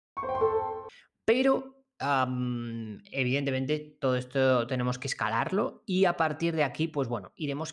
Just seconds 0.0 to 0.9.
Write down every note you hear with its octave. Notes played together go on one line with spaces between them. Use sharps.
C#6
C5
G5
C6
A4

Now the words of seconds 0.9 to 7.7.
pero evidentemente todo esto tenemos que escalarlo y a partir de aquí, pues bueno, iremos